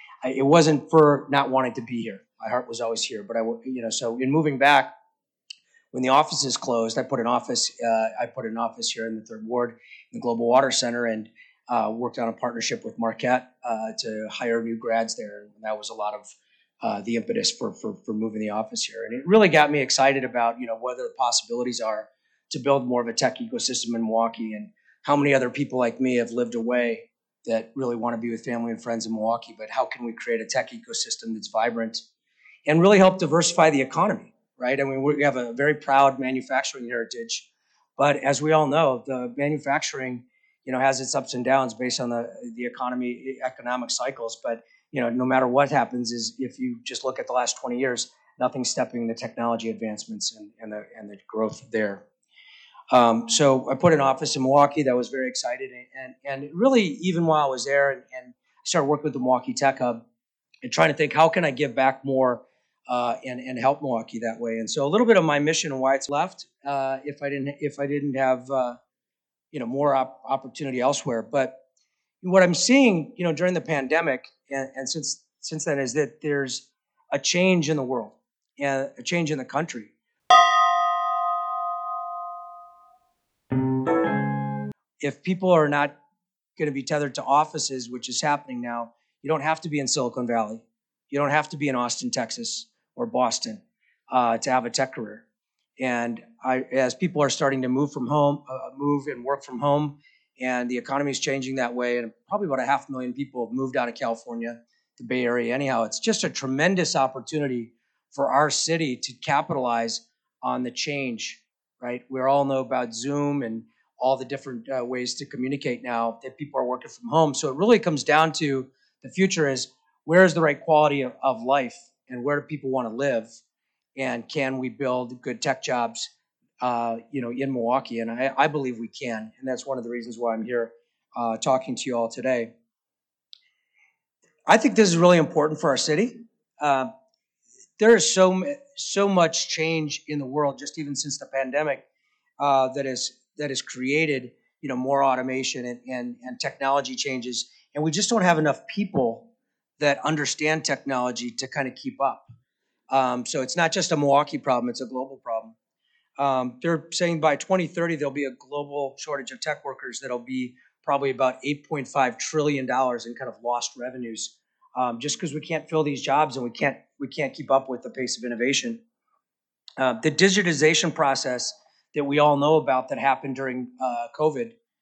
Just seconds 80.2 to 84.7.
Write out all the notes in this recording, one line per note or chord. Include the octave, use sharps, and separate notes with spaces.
F5 F#5 C6 D#6
C3
E4 A4 B4 C#5 F#5
C#3 G#3 C5 G#5